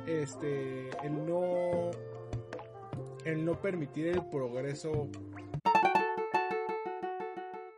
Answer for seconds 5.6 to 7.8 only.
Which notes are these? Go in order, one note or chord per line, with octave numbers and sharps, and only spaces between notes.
A4 A#5
A5
F#4 G5
A4 A5
A4
F#4 A5
A4
A4
F#4
F#4
A4
F#4
A4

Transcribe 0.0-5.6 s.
Este, el no. El no permitir el progreso